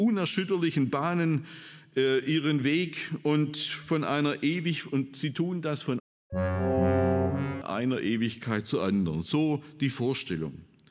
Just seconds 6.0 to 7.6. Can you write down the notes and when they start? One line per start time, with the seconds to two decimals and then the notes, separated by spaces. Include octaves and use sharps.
6.32 F#2 C#5
6.50 C3
6.77 F#2
7.30 C#3